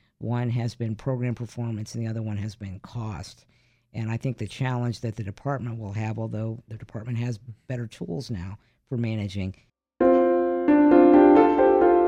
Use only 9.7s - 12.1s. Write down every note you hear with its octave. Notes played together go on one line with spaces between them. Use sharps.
C4 F4
D4
C4 F4
D4 G4
F4 A4
G4 C5
F4 A4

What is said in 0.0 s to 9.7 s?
one has been program performance, and the other one has been cost. And I think the challenge that the department will have, although the department has better tools now for managing,